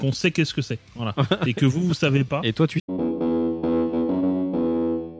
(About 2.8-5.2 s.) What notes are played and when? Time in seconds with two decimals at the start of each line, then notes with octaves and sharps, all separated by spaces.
2.89 F#2
2.98 E2
3.20 E2
3.63 E2
3.92 E2
4.08 F#2
4.23 F#2
4.53 E2